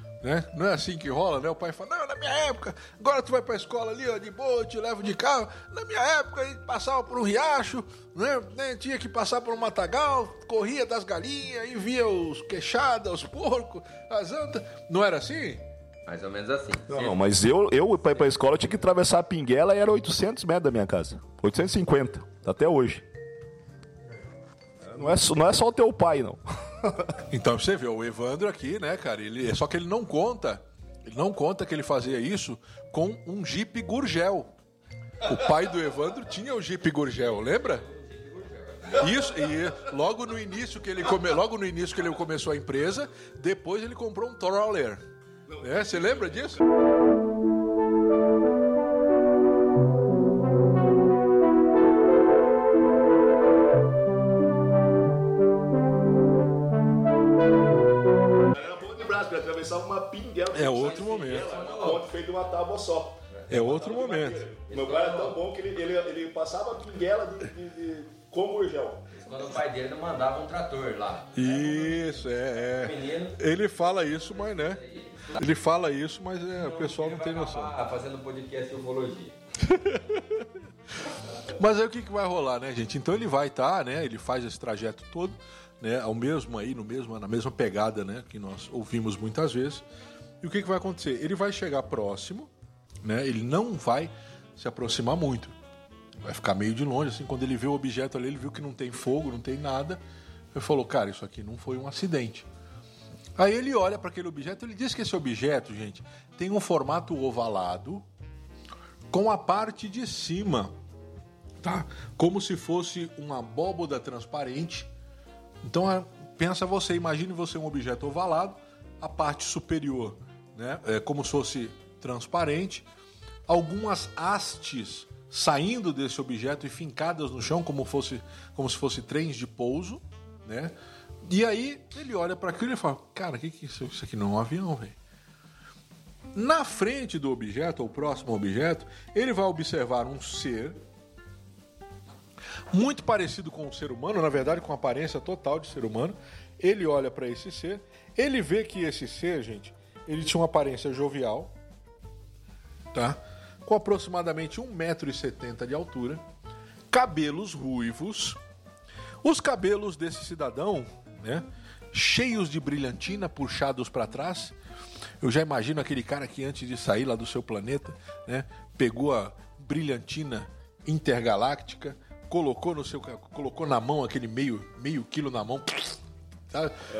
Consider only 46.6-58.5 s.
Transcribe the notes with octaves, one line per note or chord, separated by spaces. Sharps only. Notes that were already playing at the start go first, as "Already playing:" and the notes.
Already playing: B3 E4 A4
D5
A3
E4
A4
D5
B3
D4
F#4
B3
C3
F#3
C4
F#4
B3
E4
A4
C5
B3
E4
B4
D5
C3
G3
D4
G4
D3
G3
C4
D3
D3
A3
E4
B4
B2
F#3
C4